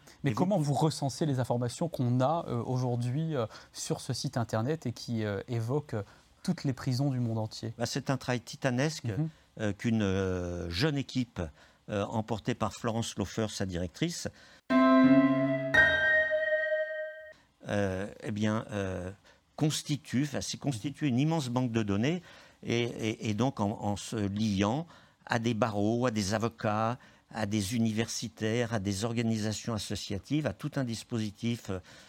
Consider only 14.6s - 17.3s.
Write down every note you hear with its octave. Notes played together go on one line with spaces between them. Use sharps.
C4 E5
C#3
D#5 G6 A#6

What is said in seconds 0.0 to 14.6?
Mais Et vous comment vous, recensez les informations qu'on a euh, aujourd'hui euh, sur ce site internet et qui évoquent toutes les prisons du monde entier? Bah, c'est un travail titanesque Mhm. qu'une jeune équipe emportée par Florence Laufer, sa directrice,